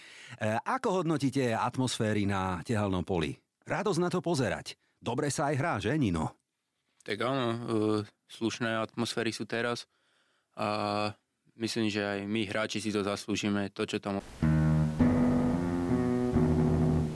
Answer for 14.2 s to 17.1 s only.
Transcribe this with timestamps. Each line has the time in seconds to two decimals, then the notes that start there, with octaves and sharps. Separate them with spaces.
14.42 D#2
14.99 G1 F2 B3
15.52 F2
15.89 B2
16.33 E1 D#2 B2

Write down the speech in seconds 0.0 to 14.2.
E, ako hodnotíte atmosféry na tehalnom poli? Radosť na to pozerať. Dobre sa aj hrá, že, Nino? Tak áno, e, slušné atmosféry sú teraz a myslím, že aj my hráči si to zaslúžime, to čo tam